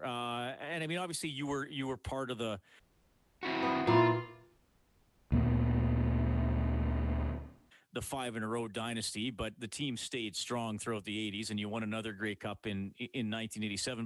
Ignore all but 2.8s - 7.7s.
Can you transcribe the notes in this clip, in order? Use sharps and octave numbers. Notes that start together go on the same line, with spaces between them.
C4 E4 F#4
B3
A#2 E4 F4
D2 A#2 B3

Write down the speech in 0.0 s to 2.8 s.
Uh, and i mean obviously you were you were part of the